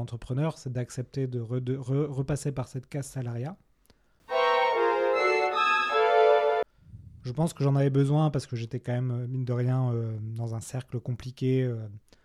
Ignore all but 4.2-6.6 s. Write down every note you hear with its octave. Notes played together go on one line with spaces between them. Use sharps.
B4 C5 E5 G5 A#5 C#6
F4 G#4 A#4 C5
F#4 A4 D5 E6 C7
A5 D#6 E6 G#6
A4 B4 D5 F5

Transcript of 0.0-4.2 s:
entrepreneur, c'est d'accepter de, re- de re- repasser par cette case salariat.